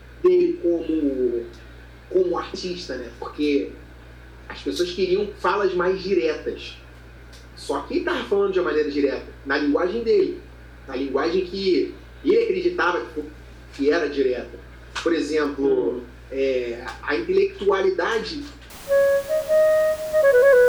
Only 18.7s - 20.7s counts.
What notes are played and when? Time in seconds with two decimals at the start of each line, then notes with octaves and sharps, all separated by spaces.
18.89 C#5
19.29 D#5
19.47 D#5
20.13 D#5
20.23 C#5
20.33 B4
20.42 C#5
20.53 B4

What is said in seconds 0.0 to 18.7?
dele como, como artista, né? Porque as pessoas queriam falas mais diretas. Só que ele estava falando de uma maneira direta, na linguagem dele, na linguagem que ele acreditava que, era direta. Por exemplo, é, a intelectualidade